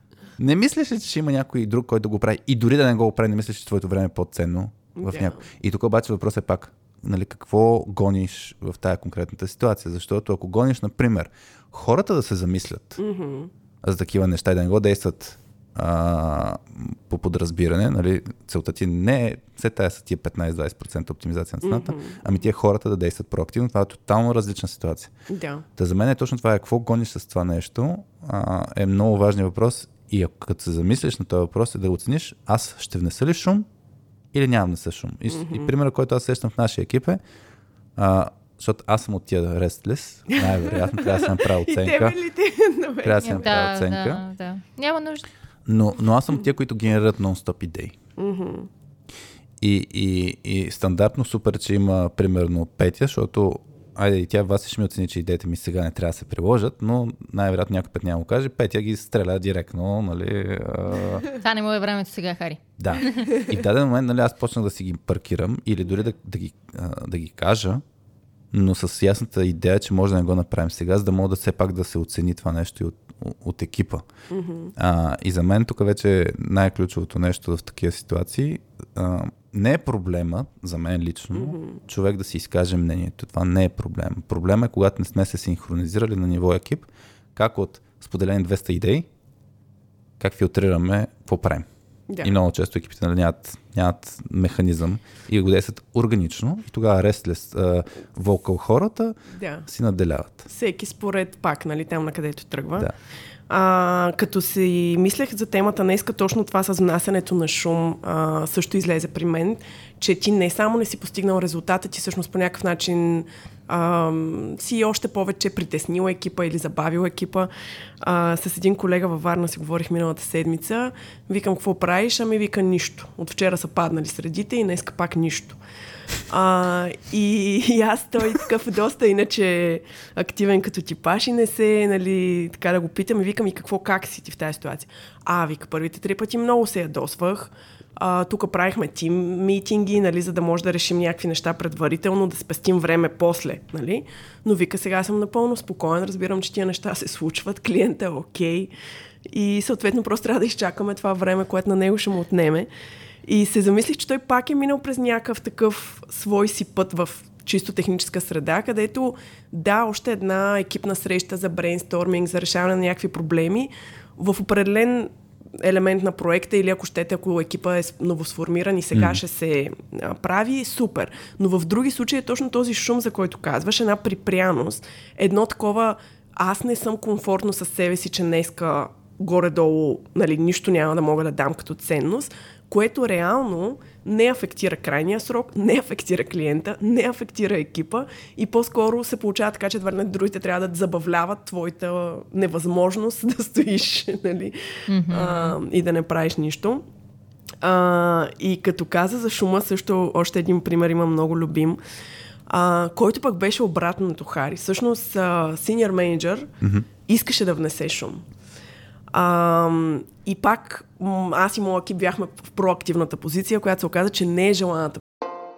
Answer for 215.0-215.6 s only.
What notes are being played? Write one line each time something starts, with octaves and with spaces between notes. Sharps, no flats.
F3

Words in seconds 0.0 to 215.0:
Не мислиш ли, че ще има някой друг, който да го прави? И дори да не го прави, не мислиш, че твоето време е по-ценно в някой. И тук обаче въпросът е пак, нали, какво гониш в тая конкретната ситуация? Защото ако гониш, например, хората да се замислят mm-hmm. за такива неща и да не го действат а, по подразбиране, нали, целта ти не е все тая са тия 15-20% оптимизация на цената, mm-hmm. ами тия хората да действат проактивно. Това е тотално различна ситуация. Да. Та за мен е точно това е какво гониш с това нещо, а, е много важен въпрос и ако като се замислиш на този въпрос е да оцениш, аз ще внеса ли шум или нямам внеса шум. И, mm-hmm. и примера, който аз сещам в нашия екип е, а, защото аз съм от тия Restless, най-вероятно трябва да се направя оценка. трябва да се направя Да, оценка. да, да. Няма нужда. Но, но аз съм тия, които генерират нон-стоп идеи. И, и, и стандартно супер, че има примерно Петя, защото айде и тя вас ще ми оцени, че идеите ми сега не трябва да се приложат, но най-вероятно някой път няма го каже. Петя ги стреля директно, нали? А, Това не му е времето сега, Хари. да. И в даден момент, нали, аз почнах да си ги паркирам или дори да, да, ги, а, да ги кажа, но с ясната идея, че може да не го направим сега, за да мога да все пак да се оцени това нещо и от, от екипа. Mm-hmm. А, и за мен тук вече най-ключовото нещо в такива ситуации а, не е проблема, за мен лично, mm-hmm. човек да си изкаже мнението. Това не е проблем. Проблема е, когато не сме се синхронизирали на ниво екип, как от споделени 200 идеи, как филтрираме какво правим. Да. И много често екипите нали, нямат, нямат механизъм и го действат органично и тогава uh, vocal хората Да. си наделяват. Всеки според пак, нали, там на където тръгва. Да. А, като си мислех за темата днеска, точно това с внасянето на шум а, също излезе при мен, че ти не само не си постигнал резултата, ти всъщност по някакъв начин а, си още повече притеснил екипа или забавил екипа. А, с един колега във Варна си говорих миналата седмица. Викам, какво правиш? Ами вика нищо. От вчера са паднали средите и днеска пак нищо. А, и, и аз той такъв доста иначе активен като типаш и не се, нали, така да го питам и викам и какво, как си ти в тази ситуация. А, вика, първите три пъти много се ядосвах. А, тук правихме тим митинги, нали, за да може да решим някакви неща предварително, да спестим време после, нали. Но вика, сега съм напълно спокоен, разбирам, че тия неща се случват, клиентът е окей. И съответно просто трябва да изчакаме това време, което на него ще му отнеме. И се замислих, че той пак е минал през някакъв такъв свой си път в чисто техническа среда, където да, още една екипна среща за брейнсторминг, за решаване на някакви проблеми, в определен елемент на проекта или ако щете, ако екипа е новосформиран и сега mm. ще се а, прави, супер. Но в други случаи е точно този шум, за който казваш, една припряност, едно такова аз не съм комфортно с себе си, че днеска горе-долу нали, нищо няма да мога да дам като ценност, което реално не афектира крайния срок, не афектира клиента, не афектира екипа и по-скоро се получава така, че едва ли другите трябва да забавляват твоята невъзможност да стоиш нали, mm-hmm. а, и да не правиш нищо. А, и като каза за шума, също още един пример има много любим, а, който пък беше обратното Хари. Всъщност, синьор менеджер mm-hmm. искаше да внесе шум. А, и пак аз и моят екип бяхме в проактивната позиция, която се оказа, че не е желаната